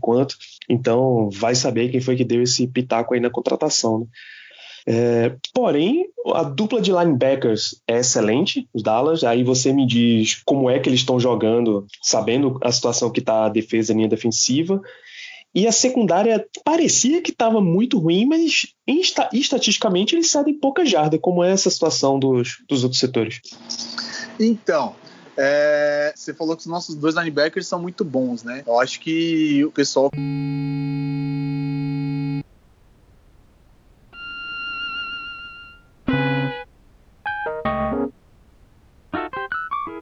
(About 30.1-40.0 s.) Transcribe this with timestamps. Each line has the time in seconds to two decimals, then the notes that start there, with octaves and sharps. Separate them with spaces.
30.13 D3 C#4
34.16 F6
36.08 C#3 C4 B4 G#5
37.26 G#5 G6
37.46 A#4 D#5
37.65 C#2 A3 D#5 G5 C#6
37.91 B3 C#4 G#4 A#4
39.14 D#4 F4 F#4 A4 E5
39.33 G4 C5
39.52 E6 F#6
39.71 C#6 D6
39.87 E4 G#4 A#4